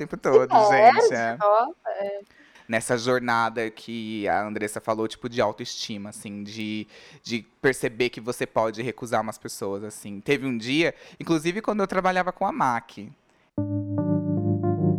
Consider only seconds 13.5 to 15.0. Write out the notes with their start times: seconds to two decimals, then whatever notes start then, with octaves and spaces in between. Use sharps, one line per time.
13.58 G#2 D4
13.98 D#3 F#3 D4
14.37 G#2 F4
14.63 F4
14.78 D#3 F#3